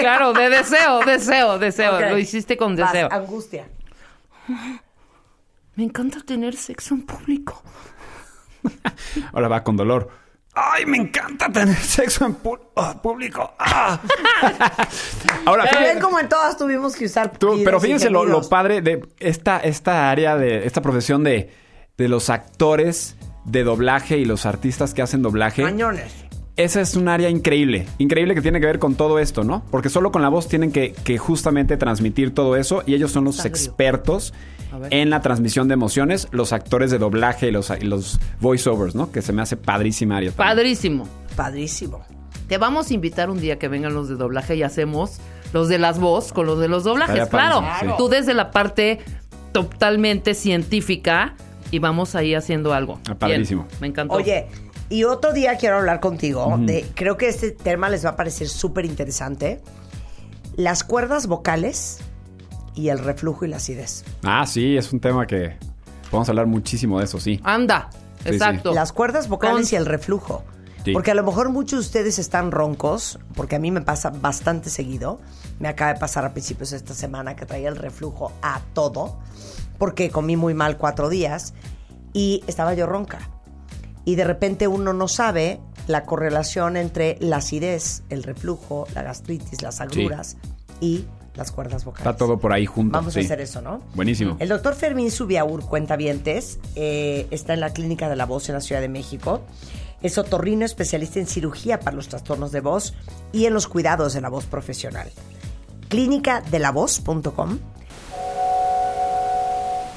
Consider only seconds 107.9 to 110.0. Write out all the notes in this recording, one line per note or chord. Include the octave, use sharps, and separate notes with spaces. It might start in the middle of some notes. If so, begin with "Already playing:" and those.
G#4 B4 C#5 F5 F#5